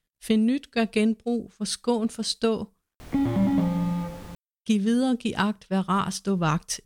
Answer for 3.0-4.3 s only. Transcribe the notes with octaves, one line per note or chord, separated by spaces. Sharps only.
C#4
A#2
G3
C#4
F3